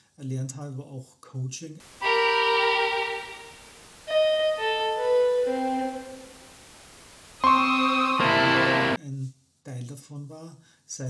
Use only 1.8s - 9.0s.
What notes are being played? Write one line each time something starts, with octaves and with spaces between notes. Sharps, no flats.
G4 A#4 B5
D#5
A4
B4
C4
C4 C6 C#6 D#6 E6
C3 A#3 E4 C5 A5